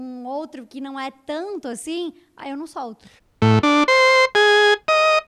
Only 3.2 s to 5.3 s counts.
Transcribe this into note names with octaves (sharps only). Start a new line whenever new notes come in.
A2
D4
C5
G#4
D#5